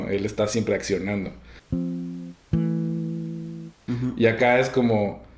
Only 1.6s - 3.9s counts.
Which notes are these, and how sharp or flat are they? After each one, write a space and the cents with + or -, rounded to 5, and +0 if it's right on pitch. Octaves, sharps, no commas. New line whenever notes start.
F3 +0 C4 -5
E3 +0 A3 +0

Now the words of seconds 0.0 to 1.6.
No. Él está siempre accionando.